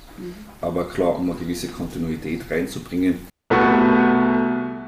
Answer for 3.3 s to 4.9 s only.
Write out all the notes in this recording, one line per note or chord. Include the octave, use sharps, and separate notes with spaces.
C2 A3 B3 F#4 C#6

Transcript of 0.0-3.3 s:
Mhm. Aber klar, um eine gewisse Kontinuität reinzubringen,